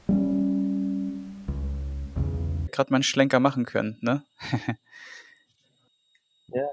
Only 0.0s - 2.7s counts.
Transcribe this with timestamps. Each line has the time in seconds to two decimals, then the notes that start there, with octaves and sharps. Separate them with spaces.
0.09 G3 A#3 C#4
1.48 C#2
2.16 B1 E2 C#3